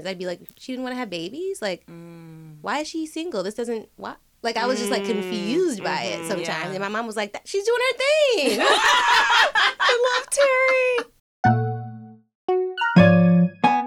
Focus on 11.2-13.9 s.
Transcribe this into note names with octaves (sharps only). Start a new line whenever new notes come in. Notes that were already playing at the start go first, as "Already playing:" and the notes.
A#2 A3 F#5
F#4
A#5 F6 F#6
G#2 F3 C#5 D5 G#6 D#7
B3 G#5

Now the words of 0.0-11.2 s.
I'd be like, she didn't want to have babies. Like mm. why is she single? This doesn't why. Like I was just like confused by it mm-hmm. sometimes, yeah. and my mom was like, "That- "She's doing her thing." I love Terry.